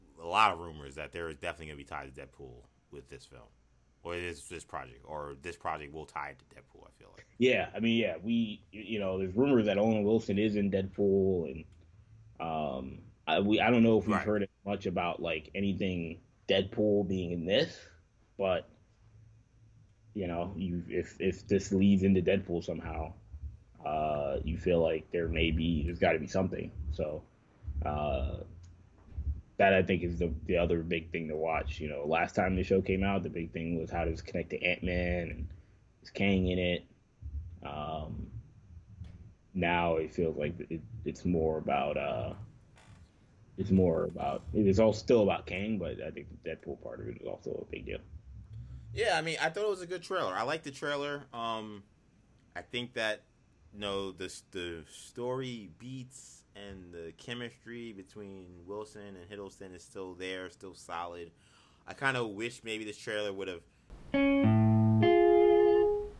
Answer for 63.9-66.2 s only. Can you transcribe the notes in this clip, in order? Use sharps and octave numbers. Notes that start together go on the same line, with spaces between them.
C#4
A2
F4 G#4